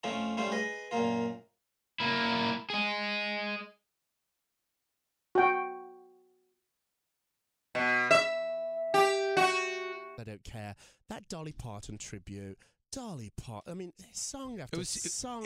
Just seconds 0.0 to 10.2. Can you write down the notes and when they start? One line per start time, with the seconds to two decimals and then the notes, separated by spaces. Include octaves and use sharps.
0.04 F2 F3 A3 C#4 F4
0.37 G3 A3 C#4 F4 C5
0.52 G#4 B4 D#5
0.91 F#2 A#2 A#3 F4
2.00 A#3 E4
2.70 G#4 D#5
5.35 F#4 G5
7.75 B2
8.11 E5
8.94 G4
9.37 F#4